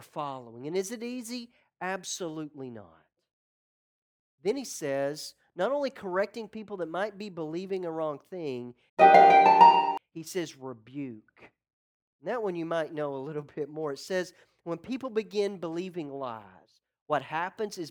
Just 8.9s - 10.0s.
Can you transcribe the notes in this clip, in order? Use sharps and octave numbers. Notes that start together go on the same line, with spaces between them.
D4 G4 A#4 D#5
F5
G5
A5
A#5